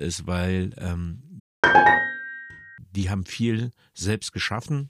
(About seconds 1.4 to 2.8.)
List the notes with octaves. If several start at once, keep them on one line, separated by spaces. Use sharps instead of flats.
G6
G#5
A#6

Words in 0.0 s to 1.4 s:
ist, weil ähm,